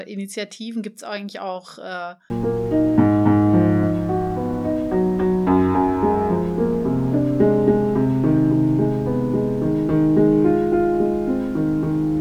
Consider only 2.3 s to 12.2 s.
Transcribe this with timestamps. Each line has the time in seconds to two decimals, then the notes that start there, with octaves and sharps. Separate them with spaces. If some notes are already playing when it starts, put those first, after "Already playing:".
Already playing: A#2 F#3
2.43 A#3
2.71 D#4
2.98 G#2
3.26 G#2
3.53 F3
3.81 D#4
4.09 F#4
4.36 B3
4.64 D#4
4.91 F#3
5.19 F#3
5.47 F#2
5.74 F#2
6.03 G#3
6.30 F3
6.58 A#3
6.85 C3
7.13 D4
7.40 G#3
7.67 G#3
7.95 C3
8.24 D#3
8.51 C3
8.79 G#3
9.06 B3
9.34 G#3
9.62 D#3
9.89 D#3
10.16 G#3
10.44 F4
10.72 F4
11.00 G#3
11.27 C4
11.55 D#3
11.83 D#3